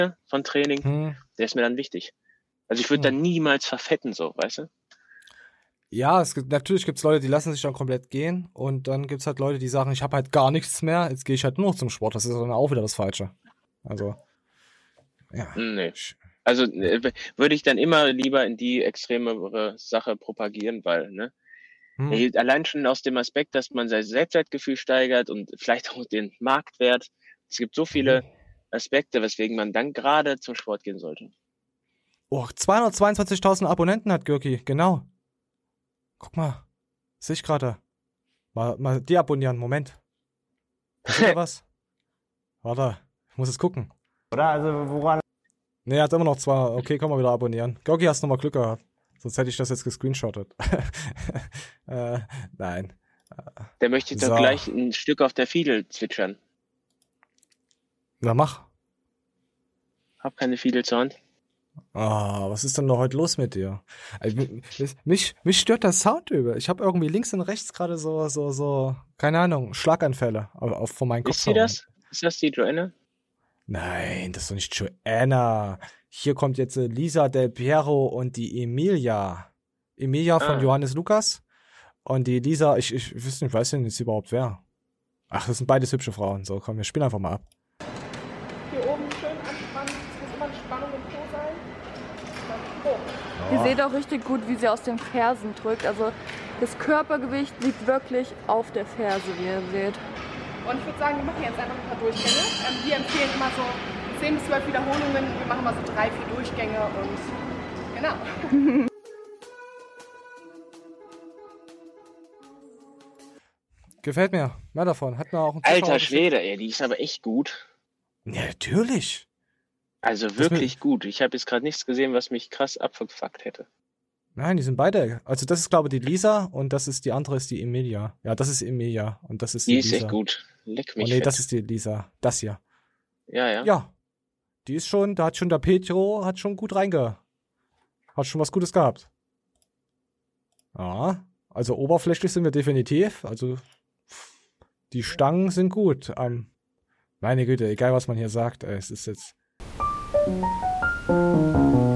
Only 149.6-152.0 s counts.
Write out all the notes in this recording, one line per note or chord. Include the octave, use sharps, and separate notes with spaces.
D6
D5
F#3
A#5
F#5
F6
F3
D#3
C#2
B2